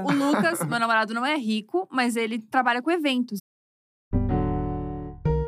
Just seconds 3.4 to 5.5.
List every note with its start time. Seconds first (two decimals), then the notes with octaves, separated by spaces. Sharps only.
4.13 D#1 G#2 G3 B3
4.29 D3 F#3
5.25 C2 D#3 A#4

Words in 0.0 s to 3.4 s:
Não, o Lucas, meu namorado, não é rico, mas ele trabalha com eventos.